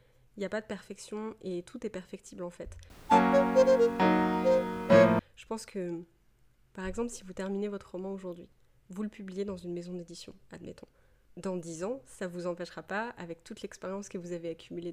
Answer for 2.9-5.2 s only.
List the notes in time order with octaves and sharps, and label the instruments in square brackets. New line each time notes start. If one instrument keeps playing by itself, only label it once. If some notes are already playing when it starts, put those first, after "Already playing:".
[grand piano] F#3 A#3 C#4 [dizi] A5
[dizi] C#5
C5
C5
A#4
[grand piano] F#3 A#3 D#4
[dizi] C5
[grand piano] A2 F3 A#3 [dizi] C#5